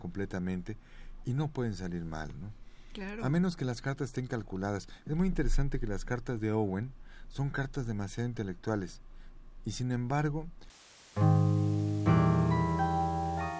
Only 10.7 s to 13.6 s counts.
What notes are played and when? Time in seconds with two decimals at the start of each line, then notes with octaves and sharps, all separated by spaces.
11.16 G#2 D#3
12.06 E2 A#2 G3 A4 D6 F#6
12.50 B5
12.79 G5
13.37 F5 A5 A#5 C#6 D#6